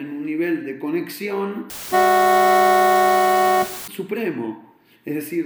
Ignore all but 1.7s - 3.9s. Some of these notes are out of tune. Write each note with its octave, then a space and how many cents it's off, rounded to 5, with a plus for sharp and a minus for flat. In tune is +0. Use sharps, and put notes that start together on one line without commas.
G3 +35 F#4 +0 E5 +0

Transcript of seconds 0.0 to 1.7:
en un nivel de conexión